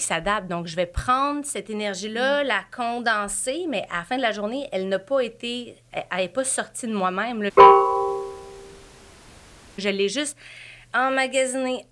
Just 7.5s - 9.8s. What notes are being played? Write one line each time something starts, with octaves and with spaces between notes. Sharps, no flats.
G4 A#4 C5 G5 B5 C#6